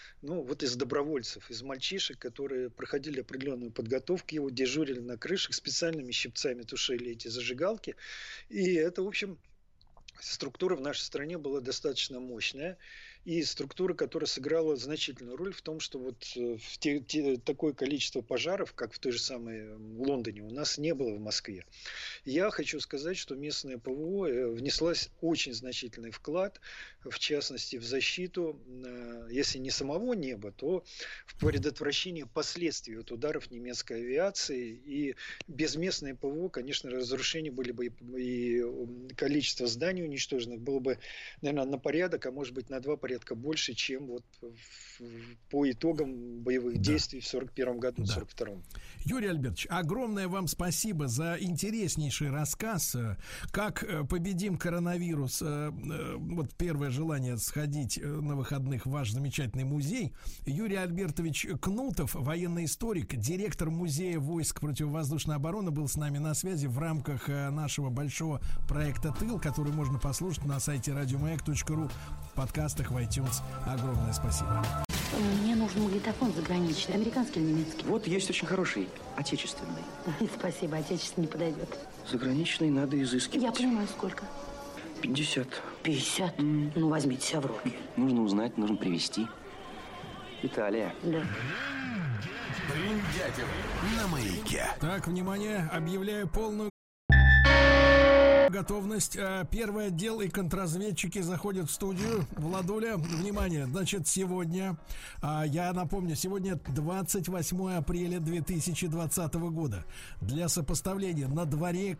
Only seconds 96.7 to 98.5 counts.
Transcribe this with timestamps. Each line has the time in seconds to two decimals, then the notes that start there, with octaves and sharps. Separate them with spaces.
97.10 C2 A6
97.46 C#4 D#4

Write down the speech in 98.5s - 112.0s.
готовность. А, первый отдел и контрразведчики заходят в студию. Владуля, внимание, значит, сегодня, а, я напомню, сегодня 28 апреля 2020 года. Для сопоставления, на дворе